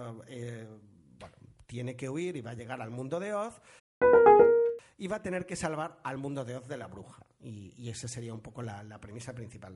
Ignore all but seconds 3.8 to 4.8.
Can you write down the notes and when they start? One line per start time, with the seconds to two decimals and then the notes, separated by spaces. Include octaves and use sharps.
4.02 B4
4.13 A#4
4.26 G#4
4.39 A#4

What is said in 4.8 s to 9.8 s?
y va a tener que salvar al mundo de Oz de la bruja. Y, y esa sería un poco la, la premisa principal.